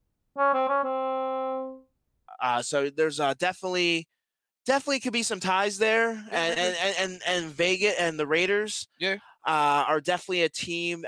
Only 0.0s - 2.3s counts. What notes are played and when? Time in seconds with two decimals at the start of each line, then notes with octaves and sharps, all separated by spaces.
0.38 C#4
0.54 C4
0.69 C#4
0.84 C4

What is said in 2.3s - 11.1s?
Uh, so there's uh, definitely definitely could be some ties there, and and, and and and Vegas and the Raiders, Yeah. uh, are definitely a team.